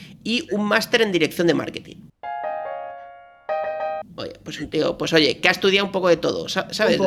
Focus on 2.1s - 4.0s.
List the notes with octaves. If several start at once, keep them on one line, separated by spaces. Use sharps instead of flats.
F5 G#5
D#5 G5
C#5 F5
D#5 G5
D#5 G5
D#5 G5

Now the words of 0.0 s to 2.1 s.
y un máster en dirección de marketing.